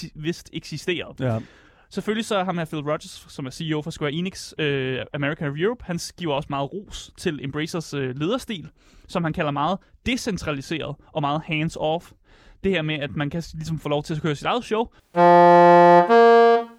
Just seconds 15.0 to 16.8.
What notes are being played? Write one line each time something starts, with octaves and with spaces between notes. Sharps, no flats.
F3
A#3